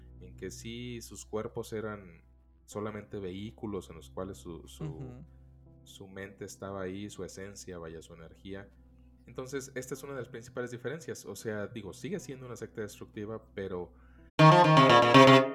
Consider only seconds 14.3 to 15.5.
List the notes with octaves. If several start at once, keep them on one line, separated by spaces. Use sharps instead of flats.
D#3
F3
D#3
C3
A#2
A#2
C3
C3